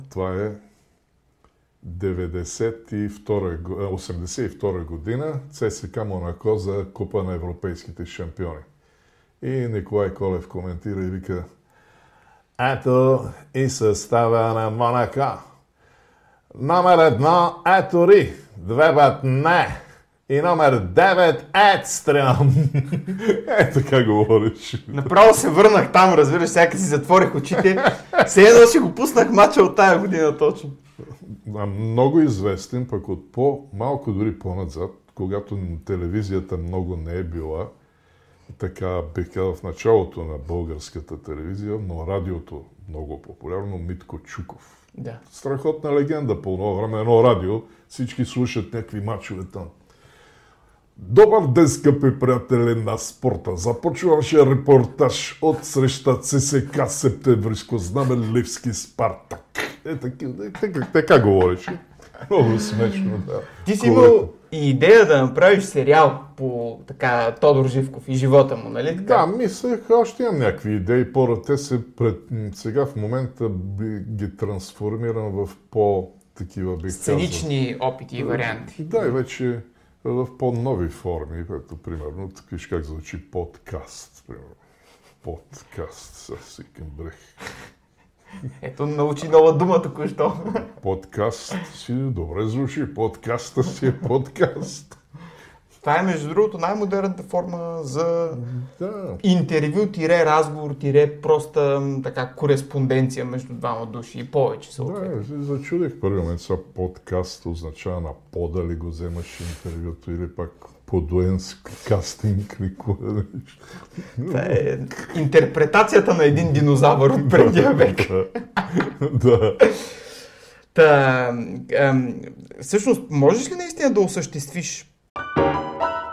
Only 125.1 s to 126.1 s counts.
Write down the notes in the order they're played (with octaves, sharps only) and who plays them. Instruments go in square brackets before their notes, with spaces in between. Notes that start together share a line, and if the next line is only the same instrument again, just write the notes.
[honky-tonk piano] D6 F#6
D#2 D3 G4 A#4 C#5 D6
B5
E5 A#5 B5 E6 F#6